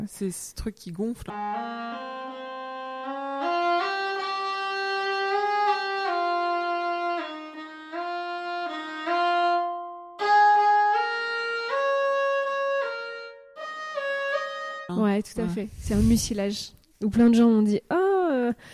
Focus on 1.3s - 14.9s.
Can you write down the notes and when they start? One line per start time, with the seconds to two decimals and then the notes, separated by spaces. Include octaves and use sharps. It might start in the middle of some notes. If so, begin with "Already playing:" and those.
Already playing: G#3
1.54 A#3
1.92 C4
2.30 C4
3.05 C#4
3.42 F4
3.81 G4
4.18 G4
5.31 G#4
5.68 G4
6.06 F4
7.19 D#4
7.56 D#4
7.94 F4
8.69 D#4
9.07 F4
10.19 G#4
10.57 G#4
10.95 A#4
11.70 C#5
12.46 C#5
12.82 A#4
13.58 D#5
13.96 C#5
14.33 D#5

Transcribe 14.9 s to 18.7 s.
Hein. Ouais, tout à Ouais. fait. C'est un mucilage. Où plein de gens m'ont dit Oh,